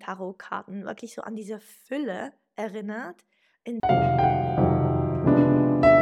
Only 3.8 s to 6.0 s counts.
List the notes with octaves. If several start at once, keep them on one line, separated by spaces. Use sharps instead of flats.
F#5
F2 C3 D#3 F#3 F5
G5
F#5
F2 C3 D#3 F#3
C3 F3 G#3 B3 D4
E5